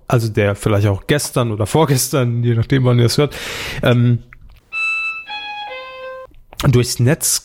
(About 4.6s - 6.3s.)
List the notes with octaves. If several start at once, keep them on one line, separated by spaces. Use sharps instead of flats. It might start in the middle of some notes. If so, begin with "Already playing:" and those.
E6
G#5
C5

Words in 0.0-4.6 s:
also der vielleicht auch gestern oder vorgestern, je nachdem wann ihr es hört, ähm,